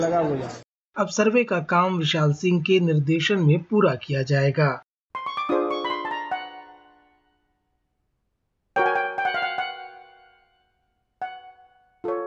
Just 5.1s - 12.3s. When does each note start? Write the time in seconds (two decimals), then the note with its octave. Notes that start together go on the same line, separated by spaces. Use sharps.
5.15 C6
5.26 C#6
5.37 D6
5.49 D4 F4 G#4 C5 D#6
5.71 C#6
5.85 B5
5.90 C6
6.05 A5
6.11 A#5
6.31 F#5
8.76 F#4 A#4 C#5 G5
8.86 G#5
8.96 G5
9.18 G5
9.25 F#5
9.34 F5
9.42 F#5
9.58 F#5
11.22 F#5
12.04 F4 A4 C#5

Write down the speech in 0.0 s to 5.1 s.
लगा वो अब सर्वे का काम विशाल सिंह के निर्देशन में पूरा किया जाएगा।